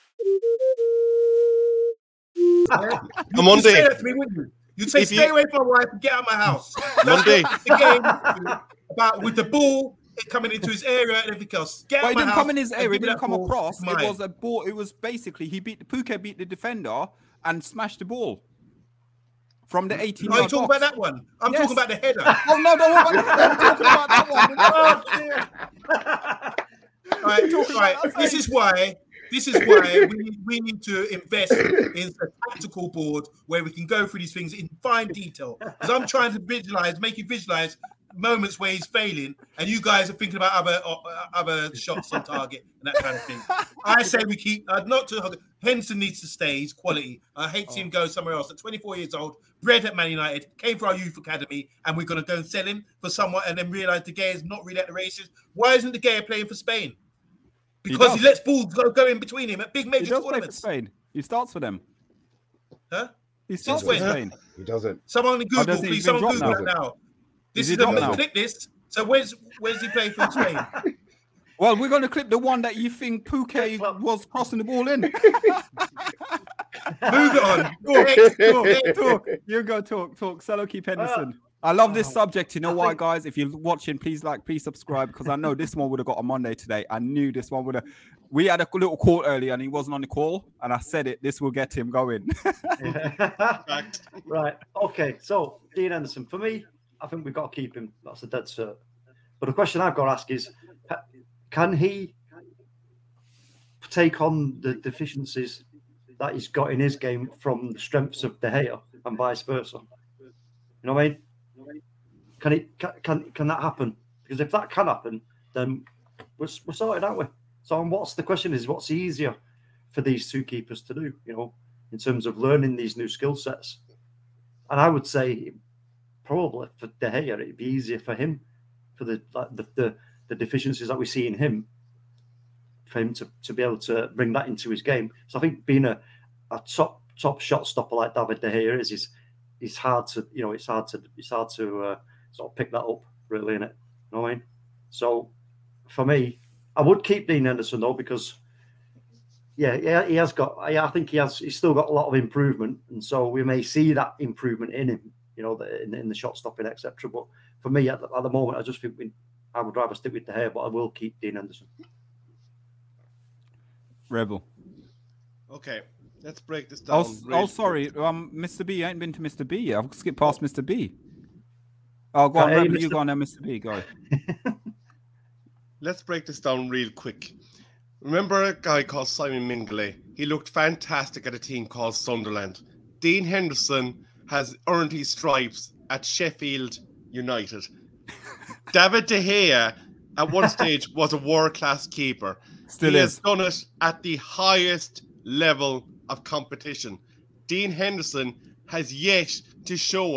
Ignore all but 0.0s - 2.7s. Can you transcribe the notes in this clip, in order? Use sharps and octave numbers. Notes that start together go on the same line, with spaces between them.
A#4
G4
A#4
C5
A#4
F4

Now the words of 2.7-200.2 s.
Yeah? You- I'm you'd on say day. that to me, wouldn't you? You'd say, If "Stay you- away from my wife get out of my house." That's Monday. what the game about with the ball coming into his area and everything else. Get But out it didn't come in his area. It didn't come across. It was a ball. It was basically he beat the Pukki beat the defender and smashed the ball from the 18 Are you talking box. about that one? I'm Yes. talking about the header. Oh no, don't worry about that. I'm talking about that one. Oh, All right, right. This is why This is why we need, we need to invest in a tactical board where we can go through these things in fine detail. Because I'm trying to visualize, make you visualize moments where he's failing, and you guys are thinking about other uh, other shots on target and that kind of thing. I say we keep uh, not to Henderson needs to stay. He's quality. I hate to see him go somewhere else. At 24 years old, bred at Man United, came for our youth academy, and we're going to go and sell him for someone, and then realize De Gea is not really at the races. Why isn't De Gea playing for Spain? Because he, he lets balls go, go in between him at big major he does tournaments. Play for Spain. He starts for them. Huh? He starts Since for? Spain. He doesn't. Someone Oh, Google, does please. He's Someone Google now. now. This Is he is the clip this. So where's where's he playing for Spain? Well, we're going to clip the one that you think Pouquet Club. was crossing the ball in. Move it on. talk, talk, talk. You go talk, talk. Salo keep uh, Henderson. I love this oh, subject. You know I why, think- guys? If you're watching, please like, please subscribe because I know this one would have got a Monday today. I knew this one would have. We had a little call earlier and he wasn't on the call, and I said it. This will get him going. Fact. right. Okay. So Dean Henderson, for me, I think we've got to keep him. That's a dead cert. But the question I've got to ask is, ha- can he take on the deficiencies that he's got in his game from the strengths of De Gea and vice versa? You know what I mean? Can it can can, that happen? Because if that can happen, then we're, we're sorted, aren't we? So and what's the question is what's easier for these two keepers to do? You know, in terms of learning these new skill sets. And I would say probably for De Gea, it'd be easier for him for the like the, the, the deficiencies that we see in him for him to, to be able to bring that into his game. So I think being a, a top top shot stopper like David De Gea is is it's hard to you know it's hard to it's hard to uh, sort of pick that up really in it. You know what I mean? So for me, I would keep Dean Henderson though because yeah, yeah, he has got. I think he has. He's still got a lot of improvement, and so we may see that improvement in him. You know, in, in the shot stopping, etc. But for me, at the, at the moment, I just think we, I would rather stick with the hair, but I will keep Dean Henderson. Rebel. Okay, let's break this down. Oh, s- real oh, sorry. Um, Mr. B, I ain't been to Mr. B yet. I've skipped past Mr. B. Oh, go on, hey, Rebel, you go on there, Mr. B. Go. let's break this down real quick. Remember a guy called Simon Mignolet? He looked fantastic at a team called Sunderland. Dean Henderson has earned his stripes at Sheffield United. David De Gea at one stage was a world class keeper. Still he is. has done it at the highest level of competition. Dean Henderson has yet to show